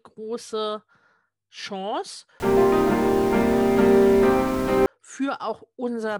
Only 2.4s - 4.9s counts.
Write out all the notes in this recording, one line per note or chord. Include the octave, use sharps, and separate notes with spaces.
C3 G3 A#3 G4
F4
D#4
C3 G3 A#3 F4
C3 G3 A#3
C3 G3 A#3
C3 G3 C4 D#4 G4
C3 G3 C4 D#4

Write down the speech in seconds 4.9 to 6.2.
für auch unser